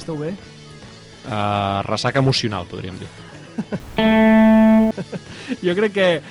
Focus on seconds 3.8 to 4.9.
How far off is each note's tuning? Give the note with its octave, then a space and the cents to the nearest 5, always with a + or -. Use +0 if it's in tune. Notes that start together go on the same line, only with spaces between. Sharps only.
A3 +0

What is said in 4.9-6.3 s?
Jo crec que